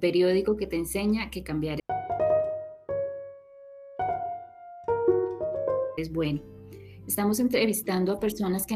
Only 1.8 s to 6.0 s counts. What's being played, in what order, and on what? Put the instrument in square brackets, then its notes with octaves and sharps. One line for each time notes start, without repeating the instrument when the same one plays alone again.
[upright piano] F#5
F5
D#5
D#5
C#5
F#5
F5
A#4
F#4
D#5
C#5
C5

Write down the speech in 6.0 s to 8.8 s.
es bueno. Estamos entrevistando a personas que